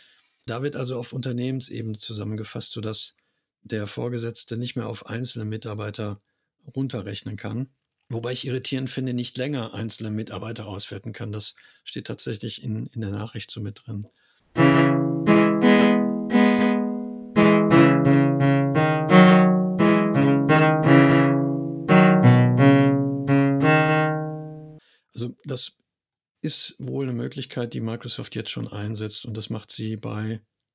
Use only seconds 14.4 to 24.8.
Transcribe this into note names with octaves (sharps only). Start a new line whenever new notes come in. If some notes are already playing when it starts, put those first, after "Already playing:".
C#3 E3
E3 G#3
G#3 B3
G#3 B3
E3 G#3
C#3 E3
C#3
C#3
D#3
D#3 F#3
E3 G#3
C#3
D#3
C#3 E3
D#3 F#3
B2
C#3
C#3
D#3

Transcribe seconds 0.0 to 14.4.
Da wird also auf Unternehmensebene zusammengefasst, sodass der Vorgesetzte nicht mehr auf einzelne Mitarbeiter runterrechnen kann. Wobei ich irritierend finde, nicht länger einzelne Mitarbeiter auswerten kann. Das steht tatsächlich in, in der Nachricht so mit drin.